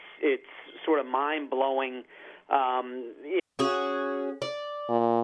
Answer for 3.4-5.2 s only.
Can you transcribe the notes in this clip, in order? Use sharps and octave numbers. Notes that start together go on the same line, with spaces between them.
C#4 F#4 G#4
D5
A#2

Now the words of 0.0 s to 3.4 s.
it's sort of mind blowing um,